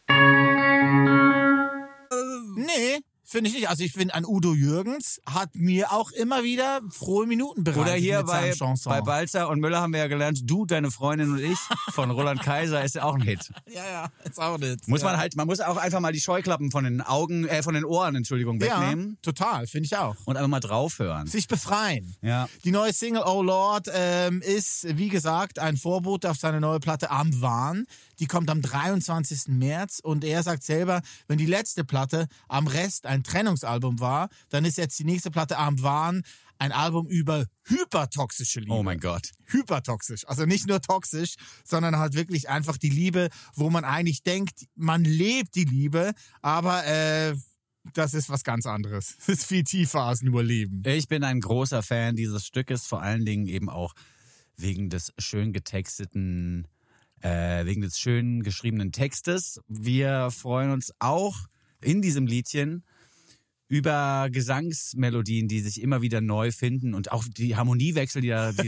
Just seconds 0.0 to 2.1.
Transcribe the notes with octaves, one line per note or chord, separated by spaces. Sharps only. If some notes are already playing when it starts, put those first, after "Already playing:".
C#3 C#5
C#4
C#4
C#3
C#4
C#4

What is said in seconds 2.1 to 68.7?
nee, finde ich nicht. Also ich finde, ein Udo Jürgens hat mir auch immer wieder frohe Minuten bereitet Oder hier bei, bei Balzer und Müller haben wir ja gelernt, du, deine Freundin und ich von Roland Kaiser ist ja auch ein Hit. ja, ja, ist auch nicht. Muss ja. man halt, man muss auch einfach mal die Scheuklappen von den Augen, äh, von den Ohren, Entschuldigung, wegnehmen Ja, total, finde ich auch. und einfach mal draufhören. Sich befreien. Ja. Die neue Single Oh Lord ähm, ist, wie gesagt, ein Vorbote auf seine neue Platte Am Wahn. Die kommt am 23. März und er sagt selber, wenn die letzte Platte am Rest ein Trennungsalbum war, dann ist jetzt die nächste Platte Am Wahn ein Album über hypertoxische Liebe. Oh mein Gott. Hypertoxisch. Also nicht nur toxisch, sondern halt wirklich einfach die Liebe, wo man eigentlich denkt, man lebt die Liebe, aber äh, das ist was ganz anderes. Das ist viel tiefer als nur Leben. Ich bin ein großer Fan dieses Stückes, vor allen Dingen eben auch wegen des schön getexteten, äh, wegen des schön geschriebenen Textes. Wir freuen uns auch in diesem Liedchen über Gesangsmelodien, die sich immer wieder neu finden und auch die Harmoniewechsel, die da, die